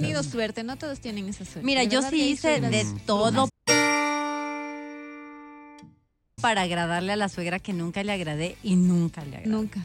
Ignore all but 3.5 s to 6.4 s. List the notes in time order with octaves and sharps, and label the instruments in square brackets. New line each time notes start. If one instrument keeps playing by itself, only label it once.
[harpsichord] D4 A#4 A#5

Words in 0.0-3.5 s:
tenido suerte, no todos tienen esa suerte. Mira, yo sí hice suegras de Mm. todo plumas.